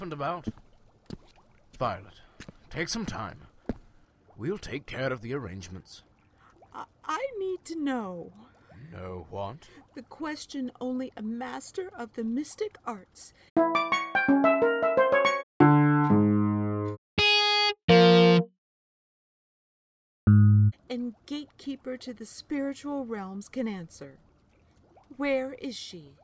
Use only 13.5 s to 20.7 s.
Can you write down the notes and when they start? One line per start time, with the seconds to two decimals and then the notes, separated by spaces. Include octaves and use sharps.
13.57 E4
13.75 D6
13.92 C#6
14.15 G5
14.28 C#4
14.44 E5
14.62 A#4
14.83 E5
14.97 C5
15.12 C#5
15.25 C#6
15.60 D3
16.10 G#2
17.19 G#4
17.89 F3 A#3
20.27 G#2